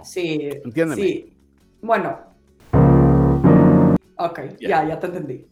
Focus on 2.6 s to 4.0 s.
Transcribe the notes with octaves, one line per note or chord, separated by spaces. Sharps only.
C#2 C#3 F3 A#3
F#2 D3 F3 A#3 D#4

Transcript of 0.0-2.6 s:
Sí, Entiéndeme. Sí. Bueno,